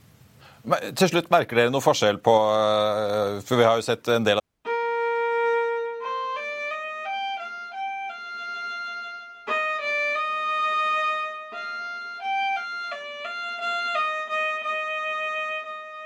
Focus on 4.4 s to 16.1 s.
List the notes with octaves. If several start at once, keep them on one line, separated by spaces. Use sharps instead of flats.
A#4
C5
D5
D#5
G5
F5
G5
F5
D#5
D5
D#5
F5
G5
F5
D5
F5
F5
D#5
D#5
D#5
D#5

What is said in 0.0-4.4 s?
Til slutt, Merker dere noe forskjell på eh, For vi har jo sett en del